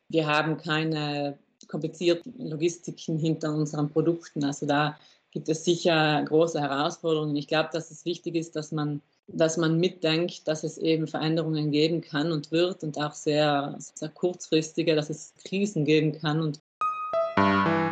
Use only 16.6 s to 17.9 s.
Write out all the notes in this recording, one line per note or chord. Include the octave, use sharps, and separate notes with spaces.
D#6
E5
G2
E3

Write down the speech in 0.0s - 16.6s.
Wir haben keine komplizierten Logistiken hinter unseren Produkten. Also da gibt es sicher große Herausforderungen. Ich glaube, dass es wichtig ist, dass man dass man mitdenkt, dass es eben Veränderungen geben kann und wird und auch sehr, sehr kurzfristige, dass es Krisen geben kann und